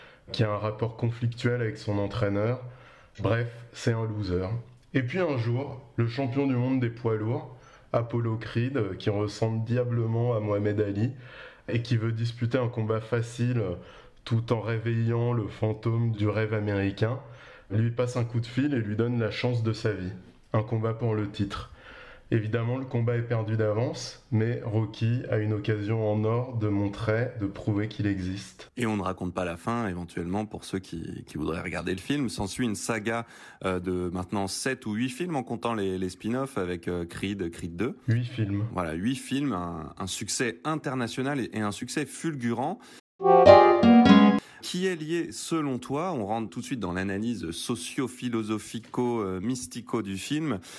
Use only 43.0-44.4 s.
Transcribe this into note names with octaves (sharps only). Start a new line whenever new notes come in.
F3 F#4 G4
F4 G4 G#4 D5 D#5
A#3 B3
G#3 C#4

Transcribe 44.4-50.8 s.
qui est lié, selon toi, on rentre tout de suite dans l'analyse socio-philosophico-mystico du film,